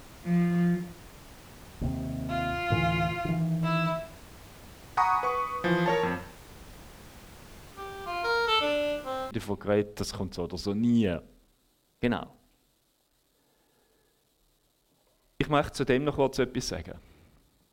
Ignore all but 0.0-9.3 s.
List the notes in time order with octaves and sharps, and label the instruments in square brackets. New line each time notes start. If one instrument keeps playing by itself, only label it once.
[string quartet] F3
[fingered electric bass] D#2 C3
[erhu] F4
[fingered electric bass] D2 A2 E3
D#3 E3
[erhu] E4
[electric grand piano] F#5 G#5 A#5 B5 C#6 D#6
B4 C#6
E3 F3
A#4 C#5 A5
F2
[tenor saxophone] G4
F4
A#4
A4
D4
C4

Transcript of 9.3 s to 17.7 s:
davon geredet, das kommt so oder so nie. Genau. Ich möchte zu dem noch kurz etwas sagen.